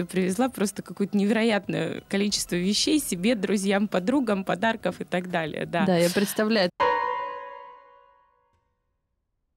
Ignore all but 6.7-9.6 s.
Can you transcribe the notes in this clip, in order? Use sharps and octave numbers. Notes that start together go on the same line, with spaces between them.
B4 C#5 A#5 C6